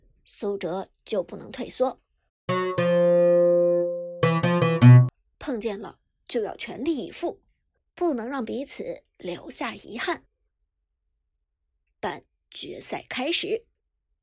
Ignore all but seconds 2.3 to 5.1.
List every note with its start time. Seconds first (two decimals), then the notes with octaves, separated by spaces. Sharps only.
2.49 F#3
2.78 F3
4.23 E3
4.43 F3
4.62 E3
4.82 B2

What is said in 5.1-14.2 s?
碰见了就要全力以赴，不能让彼此留下遗憾。但决赛开始。